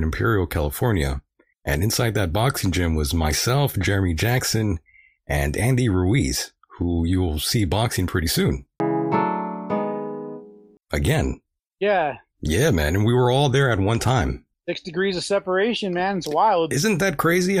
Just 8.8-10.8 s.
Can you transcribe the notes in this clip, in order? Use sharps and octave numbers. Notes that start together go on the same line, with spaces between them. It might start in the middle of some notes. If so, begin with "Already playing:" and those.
Already playing: C#3 E3 G#3
F#3 A3 D4
D#3 G#3 B3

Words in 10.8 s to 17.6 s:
Again. Yeah. Yeah, man. And we were all there at one time. Six degrees of separation, man. It's wild. Isn't that crazy?